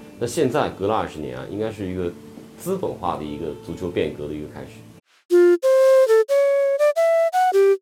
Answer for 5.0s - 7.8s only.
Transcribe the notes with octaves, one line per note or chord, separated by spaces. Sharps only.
F4
C5
A4
C#5
D5
E5
F#5
G4